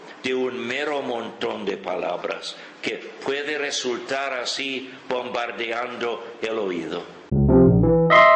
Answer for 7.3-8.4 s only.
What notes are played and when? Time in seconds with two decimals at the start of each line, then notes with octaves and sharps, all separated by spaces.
7.32 C#2
7.48 C3 F3
7.66 A#1
7.83 E3
8.10 D#5 E5 C6